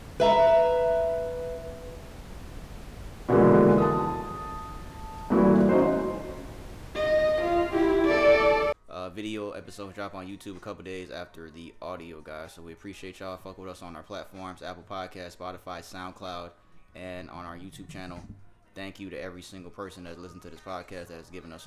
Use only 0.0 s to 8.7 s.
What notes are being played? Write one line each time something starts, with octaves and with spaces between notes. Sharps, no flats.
B4 E5 A#5
B2 D3 E3 F3 G#3 A#3
A5 D#6
G2 A#2 E3 A3 E4 F#4
C#4 D#4 F#4 C5
D#5
F4
E4 G4
A4 D5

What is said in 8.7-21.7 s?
Uh, video episode drop on YouTube a couple days after the audio, guys. So we appreciate y'all. Fuck with us on our platforms Apple Podcast, Spotify, SoundCloud, and on our YouTube channel. Thank you to every single person that's listened to this podcast that has given us